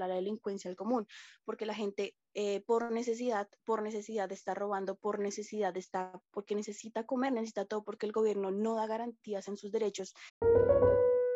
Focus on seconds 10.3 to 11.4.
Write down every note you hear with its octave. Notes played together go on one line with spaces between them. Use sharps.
A#4
B4
C#5
B4